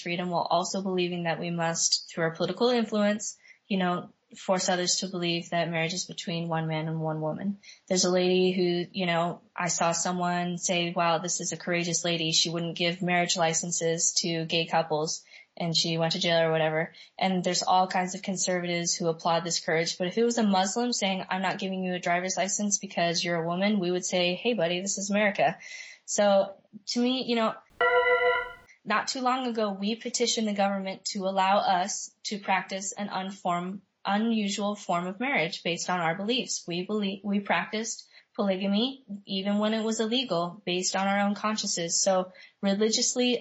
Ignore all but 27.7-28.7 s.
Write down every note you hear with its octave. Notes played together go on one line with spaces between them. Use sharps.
B4 F5 B5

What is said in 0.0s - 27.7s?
freedom while also believing that we must, through our political influence, you know, force others to believe that marriage is between one man and one woman. There's a lady who, you know, I saw someone say, wow, this is a courageous lady. She wouldn't give marriage licenses to gay couples and she went to jail or whatever. And there's all kinds of conservatives who applaud this courage. But if it was a Muslim saying, I'm not giving you a driver's license because you're a woman, we would say, hey buddy, this is America. So to me, you know,